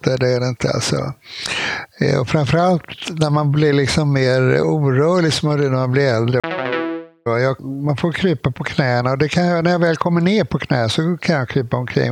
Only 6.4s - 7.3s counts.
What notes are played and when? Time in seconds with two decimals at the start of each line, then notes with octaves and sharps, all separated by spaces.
6.44 E3
6.51 F#3
6.58 C3
6.65 B2
6.72 E3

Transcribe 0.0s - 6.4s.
Det är det inte. Alltså. Eh, och framförallt när man blir liksom mer orörlig som man när man blir äldre.